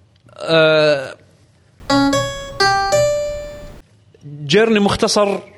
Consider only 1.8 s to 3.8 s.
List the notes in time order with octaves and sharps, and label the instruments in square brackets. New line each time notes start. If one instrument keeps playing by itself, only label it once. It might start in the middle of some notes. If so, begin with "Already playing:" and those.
[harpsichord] C#4
C#5
G4
D5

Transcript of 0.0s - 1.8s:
آه